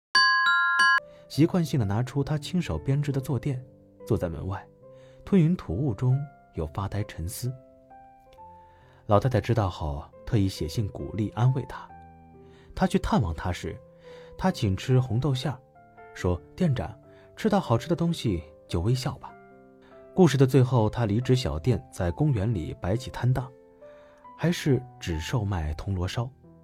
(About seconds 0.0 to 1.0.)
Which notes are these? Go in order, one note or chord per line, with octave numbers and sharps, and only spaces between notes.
C6 G#6
F6
C6 G#6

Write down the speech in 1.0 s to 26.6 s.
习惯性地拿出他亲手编织的坐垫，坐在门外，吞云吐雾中又发呆沉思。老太太知道后，特意写信鼓励安慰他。他去探望他时，他请吃红豆馅儿，说：“店长，吃到好吃的东西就微笑吧。”故事的最后，他离职小店，在公园里摆起摊档，还是只售卖铜锣烧。